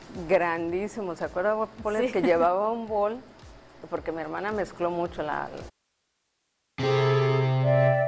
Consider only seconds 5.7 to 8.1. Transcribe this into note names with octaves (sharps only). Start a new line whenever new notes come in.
C3 C4 E4 G#4 A4
D5 E5 G5